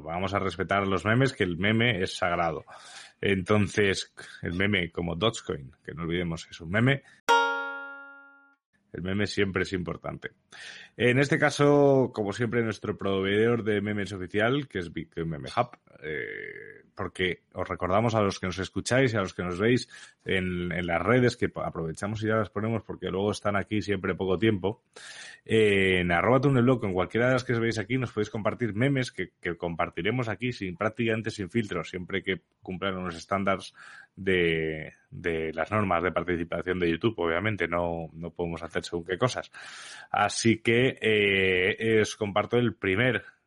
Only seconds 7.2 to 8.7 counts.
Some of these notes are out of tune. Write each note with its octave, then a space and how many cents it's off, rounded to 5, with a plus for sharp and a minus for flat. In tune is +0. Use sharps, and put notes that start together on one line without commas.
C#4 +0 A#4 +0